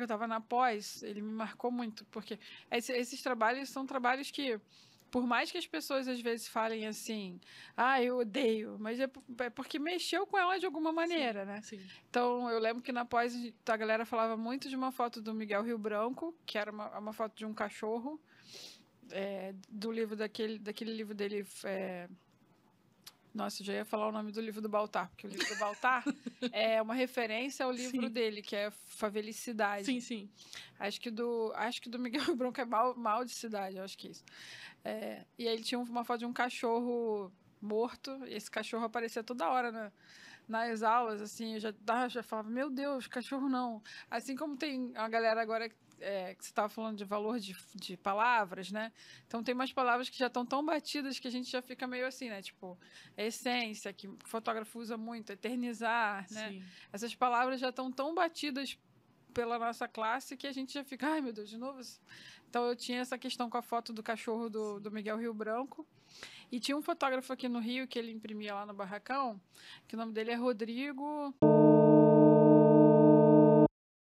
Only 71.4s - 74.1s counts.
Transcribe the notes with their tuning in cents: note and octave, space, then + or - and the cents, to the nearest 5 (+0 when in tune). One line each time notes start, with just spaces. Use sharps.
D#3 -20 A3 +0 D#4 -40